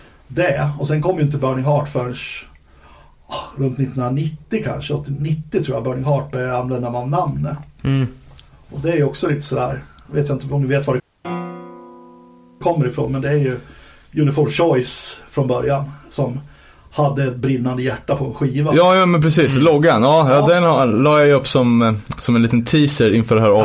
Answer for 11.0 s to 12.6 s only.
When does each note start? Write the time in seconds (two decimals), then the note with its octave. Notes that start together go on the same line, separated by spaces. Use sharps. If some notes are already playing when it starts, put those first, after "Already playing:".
11.25 F3 B3 C#4 F5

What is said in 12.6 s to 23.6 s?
kommer ifrån, men det är ju Uniform Choice från början som hade ett brinnande hjärta på en skiva. Ja, ja men precis. Loggan. Ja, ja. Ja. den la jag ju upp som, eh, som en liten teaser inför det här Ja.